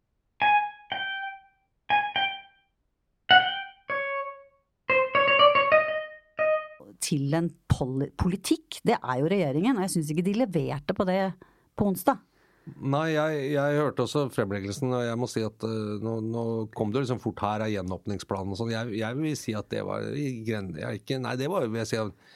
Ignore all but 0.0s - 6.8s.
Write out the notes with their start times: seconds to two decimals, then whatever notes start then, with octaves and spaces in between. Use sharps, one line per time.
0.42 G#5
0.92 G5
1.90 G#5
2.16 G5
3.31 F#5
3.40 G5
3.90 C#5
4.90 C5
5.15 C#5
5.28 C#5
5.39 D5
5.55 C#5
5.72 D#5
5.88 D#5
6.39 D#5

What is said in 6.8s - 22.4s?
til en politikk, det er jo regjeringen. Og jeg syns ikke de leverte på det på onsdag. Nei, jeg, jeg, hørte også fremleggelsen, og jeg må si at uh, nå, nå, kom det liksom fort her av gjenåpningsplanen og sånn. Jeg, jeg, vil si at det var ikke, Nei, det var, si,